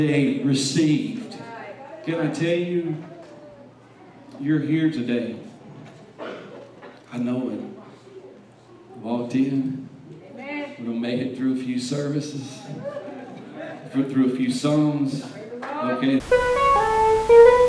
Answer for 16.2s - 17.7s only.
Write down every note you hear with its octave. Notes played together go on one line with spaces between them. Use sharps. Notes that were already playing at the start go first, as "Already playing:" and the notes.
B4
C#5
G#4
A4
A#4
B4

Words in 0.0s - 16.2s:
they received. Can I tell you, you're here today. I know it. Walked in. We're going to make it through a few services, through, a few songs. Okay,